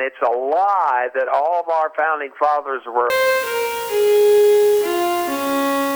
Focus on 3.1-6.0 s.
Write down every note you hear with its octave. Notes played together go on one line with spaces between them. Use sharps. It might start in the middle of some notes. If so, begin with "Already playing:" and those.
Already playing: C5
A#4
G#4
F4
C#4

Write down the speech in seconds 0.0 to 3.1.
it's a lie that all of our founding fathers were